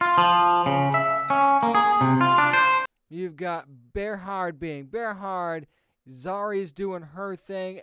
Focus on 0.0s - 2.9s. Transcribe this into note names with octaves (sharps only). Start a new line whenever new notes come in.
F4
F3
C#3
E5
C#4
A#3
G#4
C3
F4
D4
C5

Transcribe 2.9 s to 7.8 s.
you've got Behrad being Behrad, Zari's doing her thing.